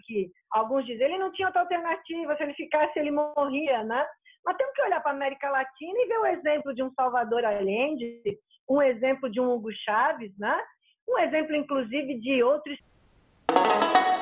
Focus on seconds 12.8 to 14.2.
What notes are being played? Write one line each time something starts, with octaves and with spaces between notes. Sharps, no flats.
E3
F#3
A3
G#3
E4
F#4